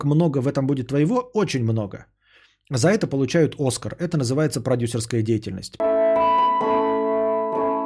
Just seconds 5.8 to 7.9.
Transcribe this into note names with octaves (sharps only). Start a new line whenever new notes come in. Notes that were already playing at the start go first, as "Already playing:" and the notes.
Already playing: A3 C#4 E4 E5
B5
B5
A3 C#4 E4 B5
A3 C#4 E4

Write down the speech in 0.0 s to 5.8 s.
много в этом будет твоего, очень много. За это получают Оскар. Это называется продюсерская деятельность.